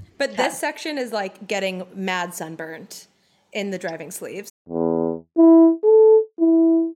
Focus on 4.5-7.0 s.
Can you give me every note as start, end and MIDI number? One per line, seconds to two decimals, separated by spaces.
4.69 5.14 40
5.37 5.70 64
5.83 6.17 69
6.39 6.89 64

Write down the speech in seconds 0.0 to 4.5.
But this section is like getting mad sunburnt in the driving sleeves.